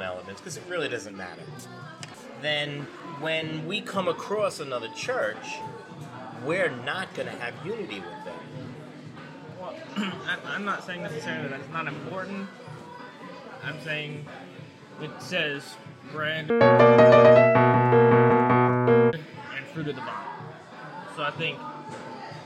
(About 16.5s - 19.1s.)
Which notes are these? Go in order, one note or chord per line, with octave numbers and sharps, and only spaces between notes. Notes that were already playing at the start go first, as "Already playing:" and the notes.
Already playing: A#3
B2 C#5
A#3 D5
B2 D#5
D5
A#3
D#5
A#3 E5
B2
B2
A#3
B2
B2
B2
B2
A#3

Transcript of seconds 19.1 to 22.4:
and fruit of the vine. So I think